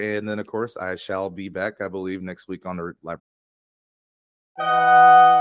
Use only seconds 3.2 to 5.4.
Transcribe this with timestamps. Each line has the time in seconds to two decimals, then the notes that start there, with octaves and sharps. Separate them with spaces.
4.59 E3 D#5 F#5